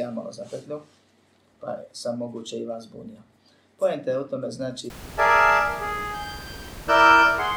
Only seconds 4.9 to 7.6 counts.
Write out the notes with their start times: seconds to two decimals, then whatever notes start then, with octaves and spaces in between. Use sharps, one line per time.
5.18 G#4 A#4 D5 E5 G#5 A5
5.81 G#4
6.14 G6
6.88 E4 A#4 D5 E6 F#6 G6
7.38 G#4 F#5 C6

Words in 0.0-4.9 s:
ja malo zapetljio, pa sam moguće i vas bunio. Pojenta je u tome znači